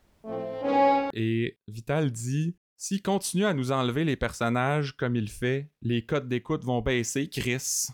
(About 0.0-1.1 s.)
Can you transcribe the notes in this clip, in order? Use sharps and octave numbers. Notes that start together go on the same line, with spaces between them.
A2 F3 A3 C4
G2 D#3 G#3 B3 C#4